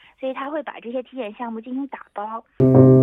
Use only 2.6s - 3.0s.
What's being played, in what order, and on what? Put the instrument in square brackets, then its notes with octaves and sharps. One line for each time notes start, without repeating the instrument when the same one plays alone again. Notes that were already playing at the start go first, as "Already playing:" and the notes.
Already playing: [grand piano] C3
C3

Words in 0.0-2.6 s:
所以他会把这些体检项目进行打包。